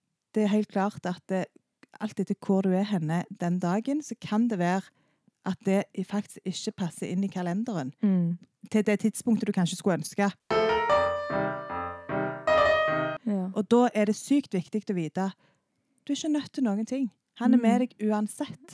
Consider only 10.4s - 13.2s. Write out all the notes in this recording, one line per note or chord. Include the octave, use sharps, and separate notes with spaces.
F3 A3 A4
A#4
F2 D5
C3 D#3 G3
F2
C3 D#3 G3
F2 D#5
D5
D#5
C3 D#3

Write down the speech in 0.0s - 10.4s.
det er helt klart at det, alt etter hvor du er henne den dagen, så kan det være at det faktisk ikke passer inn i kalenderen Mm. til det tidspunktet du kanskje skulle ønske.